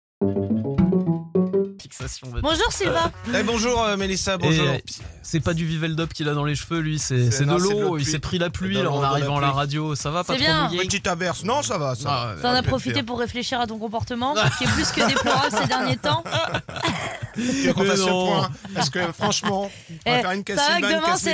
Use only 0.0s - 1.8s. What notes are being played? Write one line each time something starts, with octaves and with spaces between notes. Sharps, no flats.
G2
G2
A2
C#3
E3 F#3
F#3
E3
F#3
G3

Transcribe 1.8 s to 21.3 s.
fixation. Bonjour Sylvain. Eh, bonjour euh, Mélissa, bonjour. Et, euh, c'est pas du Viveldop qu'il a dans les cheveux, lui. C'est C'est- c'est de non, c'est de l'eau. Il s'est pris la pluie De là, l'eau en de la arrivant à la pluie. radio. Ça va, pas C'est trop bien. mouillé Petite averse, non ça va, ça Ah. T'en as profité pour réfléchir à ton comportement, qui est plus que déplorable ces derniers temps. Tu veux qu'on Mais fasse ce non. point Parce que franchement, on va Eh, faire une ça va que une demain c'est